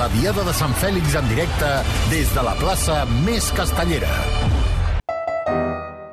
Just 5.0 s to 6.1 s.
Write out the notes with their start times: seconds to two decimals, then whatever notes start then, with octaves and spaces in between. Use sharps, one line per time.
5.09 E5
5.27 E5
5.46 E2 D#3 G3 D#5